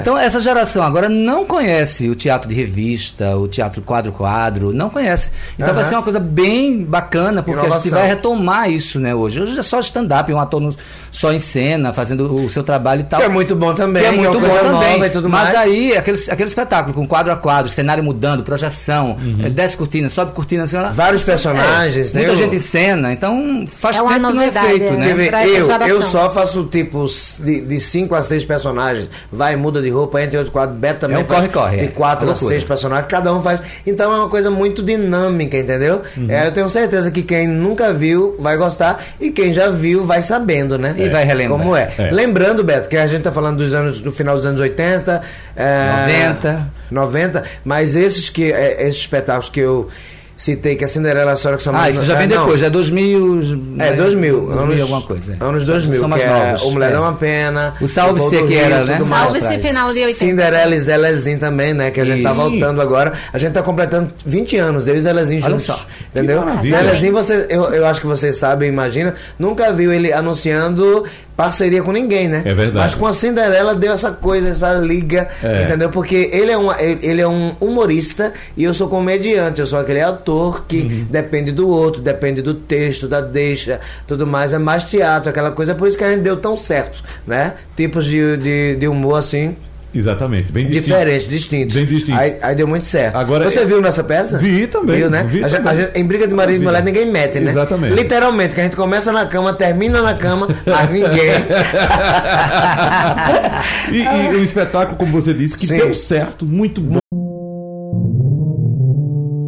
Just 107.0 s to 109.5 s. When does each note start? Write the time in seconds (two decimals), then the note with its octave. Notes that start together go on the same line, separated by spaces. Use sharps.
107.12 F3
107.93 A2
108.04 A#2
108.16 C3
108.27 D3
108.39 D#3
108.57 A#2
108.75 C3
108.94 D3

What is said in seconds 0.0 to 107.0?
Então, essa geração agora não conhece o teatro de revista, o teatro quadro-quadro, não conhece. Então, vai ser uma coisa bem bacana, porque a gente Inovação. vai retomar isso, né, hoje. Hoje é só stand-up, um ator no- só em cena, fazendo o seu trabalho e tal. Que é muito bom também, Que é é muito bom também. e tudo mas mais. aí, aquele, aquele espetáculo com quadro a quadro, cenário mudando, projeção, eh, desce cortina, sobe cortina, assim. Vários personagens, É, muita né? gente em cena, então faz É tempo que não é novidade, feito, né? Essa eu, eu só faço tipos de, de cinco a seis personagens. Vai, muda de roupa, entra em outro quadro. Beto também É um faz corre-corre, de é. quatro É a seis personagens. Cada um faz. Então é uma coisa muito dinâmica, entendeu? Uhum. É, eu tenho certeza que quem nunca viu vai gostar e quem já viu vai sabendo, né? E vai relembrar. Como é. É. Lembrando, Beto, que a gente tá falando dos anos, do final dos anos 80, é, 90. 90, mas esses que é, esses espetáculos que eu citei, que é Cinderela, a história que sua Ah, mãe isso não- já vem é, não. depois, já é 2000. É, 2000. 2000 anos, alguma coisa. é. Anos 2000, São mais que novos. é O Mulher é. Dá Uma Pena. O Salve Voo Se do que Rio, era, tudo né? mais. Salve-se atrás. final de 80. Cinderela e Zelezinho também, né? Que a gente tá Isso. voltando agora. A gente tá completando 20 anos, eu e Zelezinho Olha juntos. só. Entendeu? Zelezinho, você, eu, eu acho que vocês sabem, imagina, nunca viu ele anunciando parceria com ninguém, né? É verdade. Mas com a Cinderela deu essa coisa, essa liga, É. entendeu? Porque ele é, um, ele ele é um humorista e eu sou comediante, eu sou aquele ator que Uhum. depende do outro, depende do texto, da deixa, tudo mais. É mais teatro, aquela coisa. Por isso que a gente deu tão certo, né? Tipos de, de, de humor assim. Exatamente, bem distinto. Diferentes, distintos. Bem distintos. Aí, aí deu muito certo. Agora, Você é- viu nossa peça? Vi também, Viu, né? vi A gente- a também. gente- em briga de marido e mulher ninguém mete, né? Exatamente. Literalmente, que a gente começa na cama, termina na cama, mas ninguém. E, e o espetáculo, como você disse, que Sim. deu certo, muito bom.